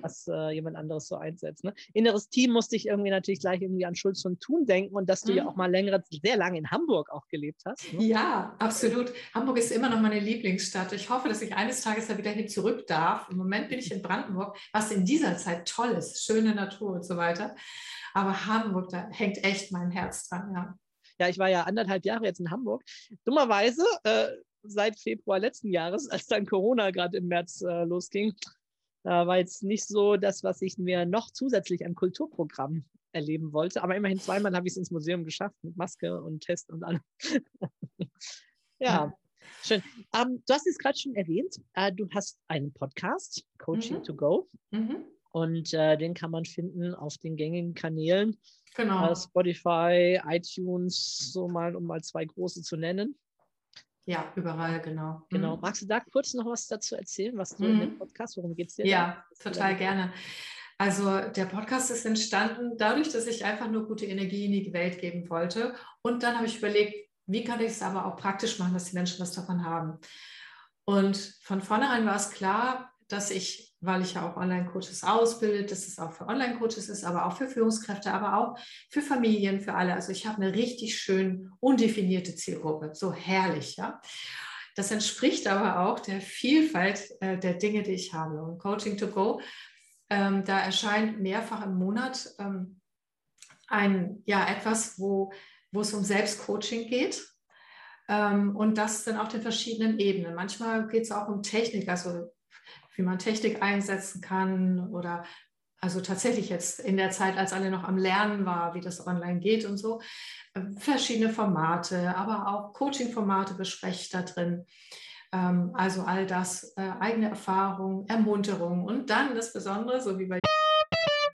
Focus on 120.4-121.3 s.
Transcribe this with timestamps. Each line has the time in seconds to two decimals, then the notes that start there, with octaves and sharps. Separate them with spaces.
120.45 D#5
120.93 E5
121.07 D5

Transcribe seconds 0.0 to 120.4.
was äh, jemand anderes so einsetzt. Ne? Inneres Team musste ich irgendwie natürlich gleich irgendwie an Schulz und Thun denken und dass du mhm. ja auch mal längere, sehr lange in Hamburg auch gelebt hast. Ne? Ja, absolut. Hamburg ist immer noch meine Lieblingsstadt. Ich hoffe, dass ich eines Tages da wieder hin zurück darf. Im Moment bin ich in Brandenburg, was in dieser Zeit toll ist, schöne Natur und so weiter. Aber Hamburg, da hängt echt mein Herz dran, ja. Ja, ich war ja anderthalb Jahre jetzt in Hamburg. Dummerweise äh, seit Februar letzten Jahres, als dann Corona gerade im März äh, losging, äh, war jetzt nicht so das, was ich mir noch zusätzlich an Kulturprogramm erleben wollte. Aber immerhin zweimal habe ich es ins Museum geschafft mit Maske und Test und allem. ja, schön. Ähm, du hast es gerade schon erwähnt. Äh, du hast einen Podcast, Coaching mhm. to Go. Mhm. Und äh, den kann man finden auf den gängigen Kanälen. Genau. Äh, Spotify, iTunes, so mal, um mal zwei große zu nennen. Ja, überall, genau. Genau. Mhm. Magst du da kurz noch was dazu erzählen, was du mhm. in dem Podcast, worum geht es dir? Ja, da? total gerne. Also der Podcast ist entstanden dadurch, dass ich einfach nur gute Energie in die Welt geben wollte. Und dann habe ich überlegt, wie kann ich es aber auch praktisch machen, dass die Menschen was davon haben. Und von vornherein war es klar, dass ich, weil ich ja auch Online-Coaches ausbilde, dass es auch für Online-Coaches ist, aber auch für Führungskräfte, aber auch für Familien, für alle. Also ich habe eine richtig schön undefinierte Zielgruppe, so herrlich, ja. Das entspricht aber auch der Vielfalt äh, der Dinge, die ich habe. Und Coaching to Go, ähm, da erscheint mehrfach im Monat ähm, ein, ja, etwas, wo, wo es um Selbstcoaching geht. Ähm, und das dann auf den verschiedenen Ebenen. Manchmal geht es auch um Technik, also wie man Technik einsetzen kann oder also tatsächlich jetzt in der Zeit, als alle noch am Lernen war, wie das online geht und so, ähm, verschiedene Formate, aber auch Coaching-Formate bespreche ich da drin. Ähm, also all das, äh, eigene Erfahrung, Ermunterung und dann das Besondere, so wie bei